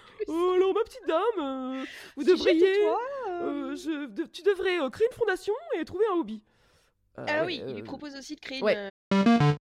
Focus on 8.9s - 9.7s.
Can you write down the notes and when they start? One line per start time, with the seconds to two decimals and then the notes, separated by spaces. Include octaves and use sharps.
9.11 G3
9.26 A#3
9.40 D3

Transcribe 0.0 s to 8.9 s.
Oh, alors ma petite dame, euh, vous Si devriez, toi, euh, euh, je- de- tu devrais euh, créer une fondation et trouver un hobby. Ah ouais, oui, il lui propose aussi de créer ouais.